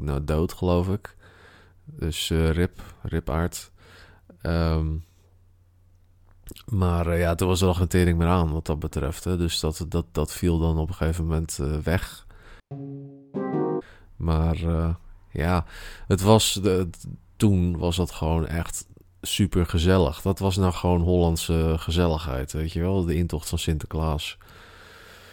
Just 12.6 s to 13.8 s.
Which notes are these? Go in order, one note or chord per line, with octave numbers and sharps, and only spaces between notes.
C#3
G3 G#3 C4 G4
D#3 F3 A#3 D#4 F#4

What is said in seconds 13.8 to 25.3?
Maar ja, het was... De, toen was dat gewoon echt super gezellig. Dat was nou gewoon Hollandse gezelligheid, weet je wel? De intocht van Sinterklaas.